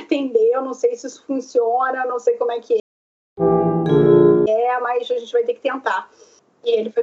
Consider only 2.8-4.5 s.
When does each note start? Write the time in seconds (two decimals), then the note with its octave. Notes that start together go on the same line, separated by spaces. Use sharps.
3.38 A#1 E3 G4
3.86 A#1 A#2 D3 F4 G#4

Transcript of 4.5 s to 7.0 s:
é, mas a gente vai ter que tentar. E ele foi